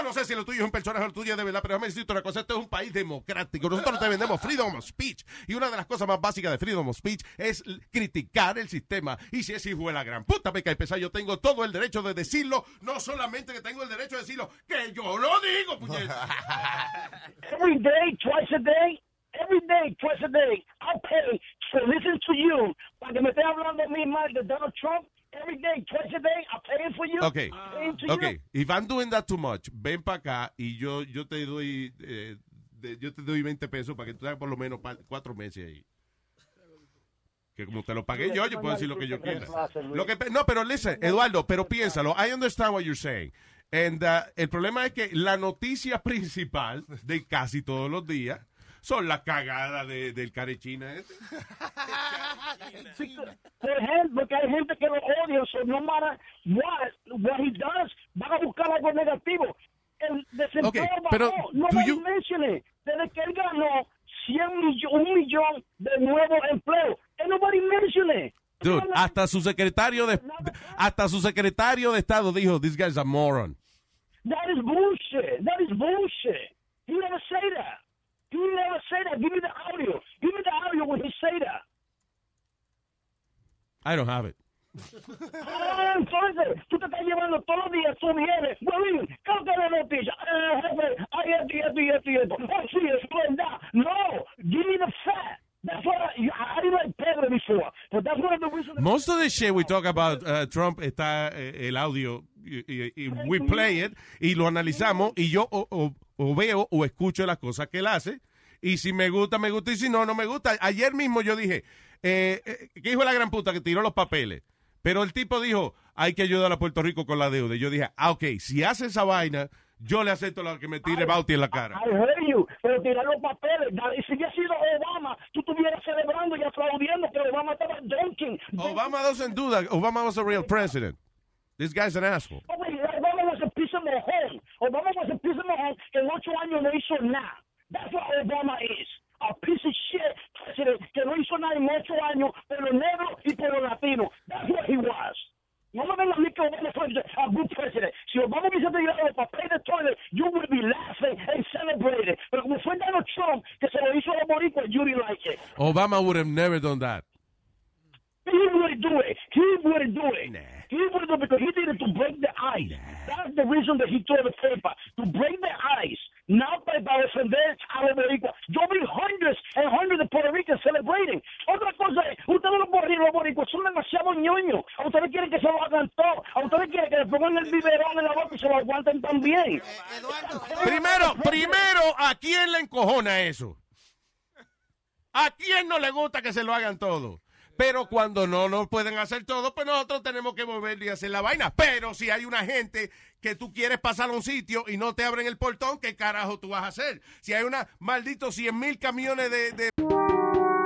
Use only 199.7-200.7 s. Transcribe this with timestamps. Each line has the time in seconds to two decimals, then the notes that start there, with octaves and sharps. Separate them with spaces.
199.78 D#4
199.90 G4
200.09 F#4
200.34 F#4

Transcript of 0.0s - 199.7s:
no sé si lo tuyo es un personaje o lo tuyo de verdad, pero déjame decirte una cosa. Esto es un país democrático. Nosotros te vendemos freedom of speech. Y una de las cosas más básicas de freedom of speech es criticar el sistema. Y si es hijo de la gran puta me cae pesado, yo tengo todo el derecho de decirlo. No solamente que tengo el derecho de decirlo, que yo lo digo, puñeta. Every day, twice a day, every day, twice a day, I'll pay to listen to you. Para que me esté hablando a mí mal de Donald Trump, every day, twice a day, I'm paying for you. Ok, I'm paying to ok. you. If I'm doing that too much, ven para acá y yo, yo te doy eh, de- yo te doy 20 pesos para que tú hagas por lo menos cuatro meses ahí. Que como te lo pagué yo, yo puedo decir lo que yo quiera. Lo que, no, pero listen, Eduardo, pero piénsalo. I understand what you're saying. And, uh, el problema es que la noticia principal de casi todos los días son las cagadas de, del carechina ejemplo, porque hay gente que lo odia, so no matter what, what he does, van a buscar algo negativo. El desempleo Ok, bajó, pero, no do me you- mencione, desde que él ganó 100 millones, un millón de nuevos empleos. And nobody mention it. Dude, hasta su secretario de, hasta su secretario de Estado dijo, this guy's a moron. That is bullshit. That is bullshit. He never say that. He never say that. Give me the audio. Give me the audio when he say that. I don't have it. Ah, entonces, tú te estás llevando todos los días, vienes, Bolín, ¿qué es la noticia? Eh, jefe, hay esto y esto y esto y esto. Oh, sí, es verdad. No, give me the fact. That's what I, I didn't like Pedro before, but that's one of the reasons. Most of the shit we talk about uh, Trump está eh, el audio y, y- y we play it y lo analizamos y yo o, o- o veo o escucho las cosas que él hace y si me gusta, me gusta y si no, no me gusta. Ayer mismo yo dije, eh, eh, ¿qué hijo de la gran puta que tiró los papeles? Pero el tipo dijo, hay que ayudar a Puerto Rico con la deuda. Y yo dije, ah, ok, si hace esa vaina, yo le acepto lo que me tire Bauti en la cara. I heard you, pero tirar los papeles. Y si hubiera sido Obama, tú estuvieras celebrando y aplaudiendo que Obama estaba dunking. Obama doesn't do that. Obama was a real president. This guy's an asshole. Mojón. Obama was a piece of mojón que en ocho años no hizo nada. That's what Obama is. A piece of shit president que no hizo nada en ocho años por los negros y por los latinos. That's what he was. No me vengan a mí que Obama fue a good president. Si Obama hubiese tirado el papel de toilet, you would be laughing and celebrating. Pero como fue Donald Trump que se lo hizo a los boricuas, you didn't like it. Obama would have never done that. He would do it. He would do it. He would do it because he did it to break the ice. That's the reason that he tore the paper. To break the ice. Not para, para defender a los boricuas. Yo vi hundreds and hundreds of Puerto Ricans celebrating. Otra cosa es, ustedes los boricuas, los boricuas son demasiado ñoños. A ustedes quieren que se lo hagan todo. A ustedes quieren que le pongan el biberón en la boca y se lo aguanten también. Primero, primero, ¿a quién le encojona eso? ¿A quién no le gusta que se lo hagan todo? Pero cuando no nos pueden hacer todo, pues nosotros tenemos que volver y hacer la vaina. Pero si hay una gente que tú quieres pasar a un sitio y no te abren el portón, ¿qué carajo tú vas a hacer? Si hay una malditos 100 mil camiones de, de